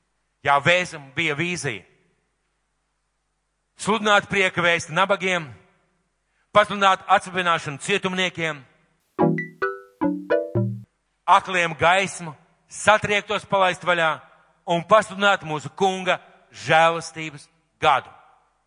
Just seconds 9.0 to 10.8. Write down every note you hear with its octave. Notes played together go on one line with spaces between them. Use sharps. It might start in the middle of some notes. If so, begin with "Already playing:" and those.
E3 G3 A#3 C#4 E4 F#4
B6
G4 B4 E6 F#6
F#3 D4 E4
E4 A#4 B4 D5 E5
A#2 G3